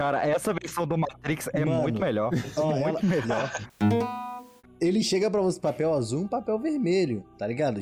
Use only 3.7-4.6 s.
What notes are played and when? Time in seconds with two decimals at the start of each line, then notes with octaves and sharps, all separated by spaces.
3.81 G#2
3.90 A#3
4.00 B3